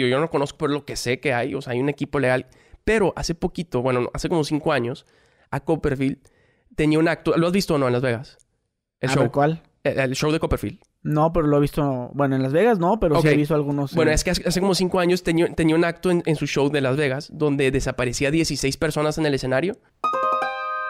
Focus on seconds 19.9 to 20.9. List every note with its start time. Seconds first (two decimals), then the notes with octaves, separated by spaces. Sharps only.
20.04 D#6
20.13 C5
20.23 D#5
20.32 D#6
20.42 G5